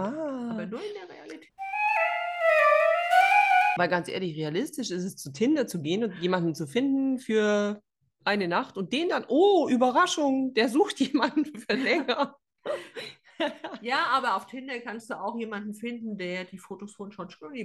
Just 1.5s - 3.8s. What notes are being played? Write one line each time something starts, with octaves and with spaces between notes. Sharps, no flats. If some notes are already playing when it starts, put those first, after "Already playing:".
G5
G#5
A5
E5
F5
E5
D#5
D5
D#5
E5
F5
F#5
G5
G#5
G5
F#5
G#5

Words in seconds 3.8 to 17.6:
Weil ganz ehrlich, realistisch ist es, zu Tinder zu gehen und jemanden zu finden für eine Nacht und den dann, oh, Überraschung, der sucht jemanden für länger. ja, aber auf Tinder kannst du auch jemanden finden, der die Fotos von George Clooney